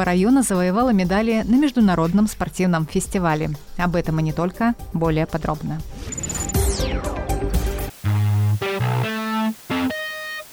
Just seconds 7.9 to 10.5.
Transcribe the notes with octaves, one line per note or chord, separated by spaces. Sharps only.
G#2
G3 D5
B1
A3
C4 A4
D#5